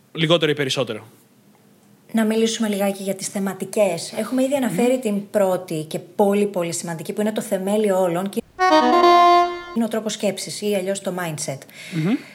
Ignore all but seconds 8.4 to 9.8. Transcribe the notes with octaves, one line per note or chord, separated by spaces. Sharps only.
F#4
D#4
B3
F4
F4